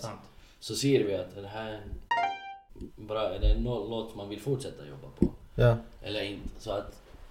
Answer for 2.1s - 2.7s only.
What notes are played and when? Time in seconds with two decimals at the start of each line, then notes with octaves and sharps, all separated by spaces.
2.11 A#5
2.17 F5
2.23 G5